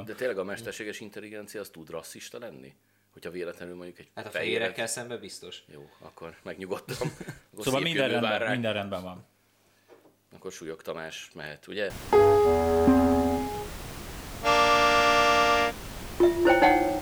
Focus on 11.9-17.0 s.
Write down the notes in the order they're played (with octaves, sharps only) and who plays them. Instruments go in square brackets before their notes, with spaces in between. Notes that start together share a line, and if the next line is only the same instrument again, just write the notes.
[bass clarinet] G2 [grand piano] G#4
[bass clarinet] E2
[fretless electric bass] C4
[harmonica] A#3 D4
[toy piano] F4 E5
E4 C5 C#5 G5
D#4 C#5 F#5 G5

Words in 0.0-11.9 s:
De tényleg a mesterséges intelligencia az tud rasszista lenni? Hogyha véletlenül mondjuk egy Hát a fehérekkel szemben biztos. Jó, akkor megnyugodtam. Akkor szóval minden rendben, minden rendben van. Akkor Súlyog Tamás mehet, ugye?